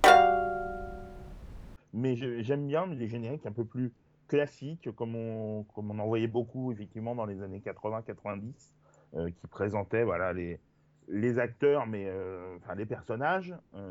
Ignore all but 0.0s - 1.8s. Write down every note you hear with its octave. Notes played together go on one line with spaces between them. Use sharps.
G3 F#4 F5